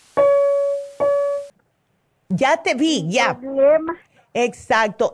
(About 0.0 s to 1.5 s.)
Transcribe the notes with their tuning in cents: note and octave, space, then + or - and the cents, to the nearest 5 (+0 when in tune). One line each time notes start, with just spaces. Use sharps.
C#5 +25
C#5 +40